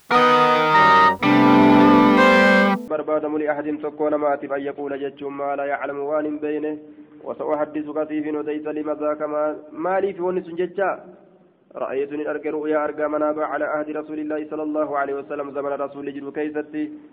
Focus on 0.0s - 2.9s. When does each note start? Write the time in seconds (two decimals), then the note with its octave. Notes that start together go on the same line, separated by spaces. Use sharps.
0.11 B3 A#4 D#5
0.74 F#2 G3 A#5
1.23 C3 G3 A3 B3 D4
2.17 C5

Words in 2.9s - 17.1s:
بربادم لأحد تكون ماتب أن يقول جج ما لا يعلم وان بينه. وسأحدثك فيه وديس لما ذاك ما مالي في ونس ججا رأيتني أرقى رؤيا أرقى منابع على عهد رسول الله صلى الله عليه وسلم. زمن رسول جد كيستي.